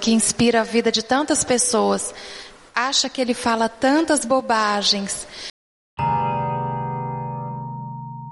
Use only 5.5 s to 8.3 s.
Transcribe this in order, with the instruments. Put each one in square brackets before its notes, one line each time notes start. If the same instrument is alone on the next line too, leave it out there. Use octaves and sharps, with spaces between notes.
[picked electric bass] C3 D#3 A3 [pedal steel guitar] G3 B3 G#4 [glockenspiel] A#5